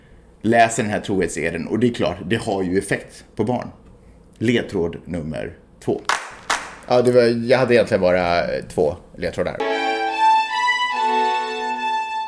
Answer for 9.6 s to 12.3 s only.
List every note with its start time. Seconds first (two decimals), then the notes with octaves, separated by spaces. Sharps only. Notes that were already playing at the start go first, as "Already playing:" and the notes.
Already playing: C#4 E4 A4
9.70 G5
10.12 A5
10.53 B5
10.94 B3 F#4 A4 A5
11.76 A5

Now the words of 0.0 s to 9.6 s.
Läser den här trohetseden och det är klart, det har ju effekt på barn. Ledtråd nummer två. Ja, det var, jag hade egentligen bara eh, två ledtrådar.